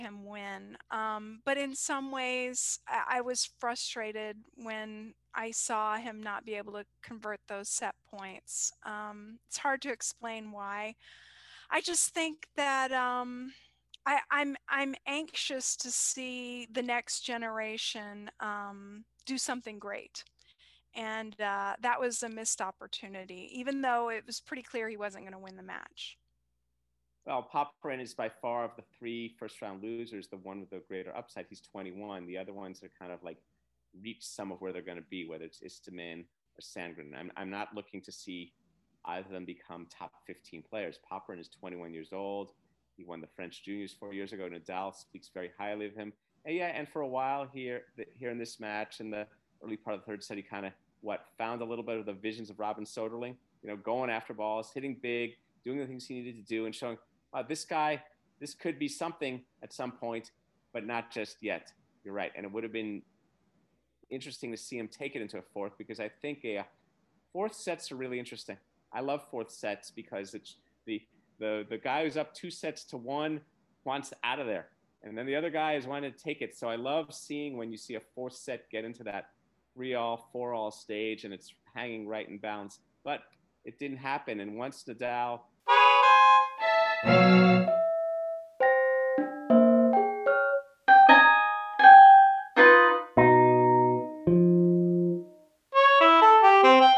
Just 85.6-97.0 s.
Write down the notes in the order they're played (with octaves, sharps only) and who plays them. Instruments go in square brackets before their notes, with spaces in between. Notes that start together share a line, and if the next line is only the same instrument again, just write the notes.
[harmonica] G#4 B4 C#5
C5 G#5
[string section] E5 A5
B2 F#3 C#5 F5 E6
[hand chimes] E5
C5 G5 A#6
D4
A#3 C5 E5
G#4 G5
C#5 F6
[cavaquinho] G5
D#5 G#5 A#5
G5 G#5
D#4 F4 B4 D#5
[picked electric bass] B2 [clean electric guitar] D#4
[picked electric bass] F3
[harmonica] C#5
E4
A4
G4
C4
G5